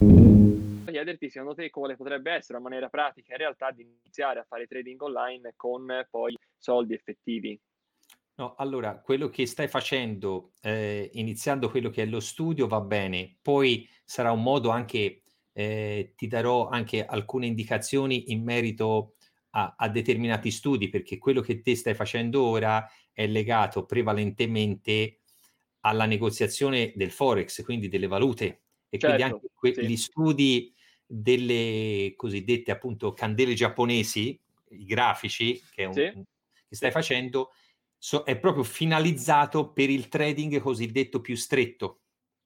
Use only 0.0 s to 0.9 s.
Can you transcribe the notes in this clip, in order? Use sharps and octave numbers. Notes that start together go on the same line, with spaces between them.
G#2
F2
A#2
G#2